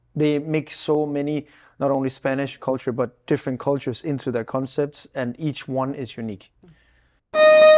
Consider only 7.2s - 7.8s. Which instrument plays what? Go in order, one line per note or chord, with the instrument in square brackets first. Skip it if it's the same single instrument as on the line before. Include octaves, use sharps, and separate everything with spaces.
[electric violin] D#5